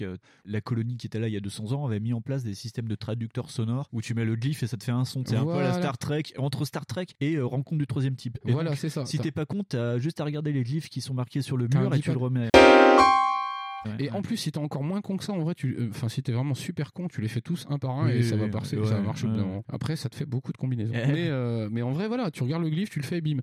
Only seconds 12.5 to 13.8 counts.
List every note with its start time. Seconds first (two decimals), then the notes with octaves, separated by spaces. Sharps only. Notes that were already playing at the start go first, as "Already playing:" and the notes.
12.54 C4 C#4 D#4 F4 G4 A#4
12.98 G5 C6 C#6